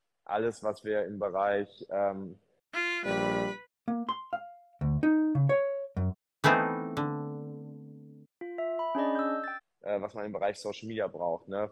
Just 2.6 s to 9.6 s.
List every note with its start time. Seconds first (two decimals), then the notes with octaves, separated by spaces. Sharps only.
2.73 F4
3.05 A#1 G3 B4 B5
3.88 A#3
4.09 C6
4.33 F5
4.81 D2
5.03 D#4
5.35 C#3
5.49 C#5
5.97 F#2
6.44 E3 A3 B3 C4 D#4
6.97 D3
8.41 F4
8.58 E5
8.79 B5
8.95 C#4 D4 G#4 D5 D#5
9.15 E6 G6
9.44 G5 A6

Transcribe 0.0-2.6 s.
alles, was wir im Bereich, ähm,